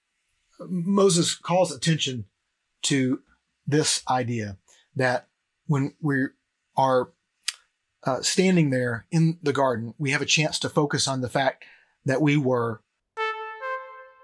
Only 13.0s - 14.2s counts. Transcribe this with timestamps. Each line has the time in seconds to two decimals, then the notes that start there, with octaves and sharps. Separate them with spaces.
13.17 A4
13.62 C5